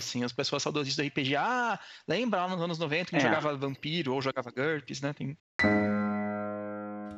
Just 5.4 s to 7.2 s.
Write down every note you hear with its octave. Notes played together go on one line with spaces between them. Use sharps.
G#2 B6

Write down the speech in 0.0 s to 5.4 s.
assim, as pessoas saudosistas do RPG, ah, lembra lá nos anos 90 que é. jogava Vampiro ou jogava GURPS, né? Tem,